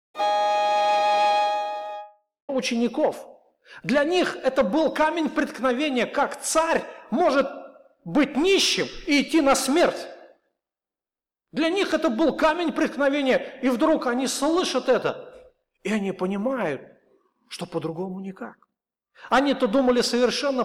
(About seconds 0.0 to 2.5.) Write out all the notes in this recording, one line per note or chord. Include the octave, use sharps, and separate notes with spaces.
D#5 G#5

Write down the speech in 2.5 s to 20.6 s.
учеников. Для них это был камень преткновения, как царь может быть нищим и идти на смерть. Для них это был камень преткновения, и вдруг они слышат это, и они понимают, что по-другому никак. Они-то думали совершенно